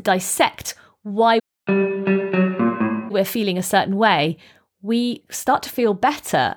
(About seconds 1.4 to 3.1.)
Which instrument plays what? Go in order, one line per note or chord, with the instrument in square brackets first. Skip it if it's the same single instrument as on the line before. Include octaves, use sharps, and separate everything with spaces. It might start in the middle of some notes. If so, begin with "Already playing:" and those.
[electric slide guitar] G3
G3
F#3
A#2
A2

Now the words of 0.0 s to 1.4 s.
dissect why